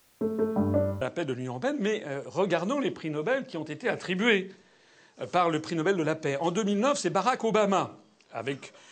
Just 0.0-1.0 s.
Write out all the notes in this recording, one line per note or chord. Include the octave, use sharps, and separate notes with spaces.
A3
A3
G2
D4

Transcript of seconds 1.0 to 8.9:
la paix de l'Union européenne, mais euh, regardons les prix Nobel qui ont été attribués euh, par le prix Nobel de la paix. En 2009, c'est Barack Obama, avec,